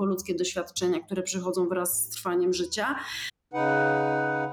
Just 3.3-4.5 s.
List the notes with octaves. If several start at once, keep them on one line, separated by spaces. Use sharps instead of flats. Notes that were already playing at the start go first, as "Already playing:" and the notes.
C#3 D#4 B4 F#5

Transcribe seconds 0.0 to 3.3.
ludzkie doświadczenia, które przychodzą wraz z trwaniem życia.